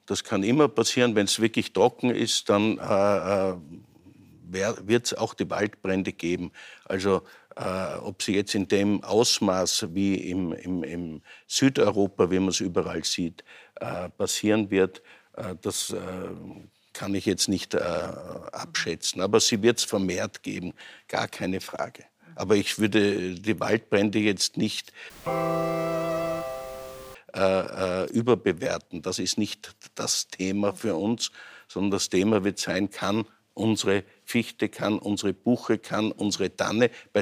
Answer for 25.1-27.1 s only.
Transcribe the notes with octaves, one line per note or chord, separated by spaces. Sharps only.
E3 G4 C5 E5